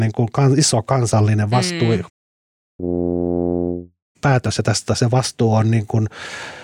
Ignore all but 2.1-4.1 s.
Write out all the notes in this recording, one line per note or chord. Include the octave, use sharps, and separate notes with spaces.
F2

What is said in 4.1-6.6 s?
päätös ja tästä se vastuu on niin kuin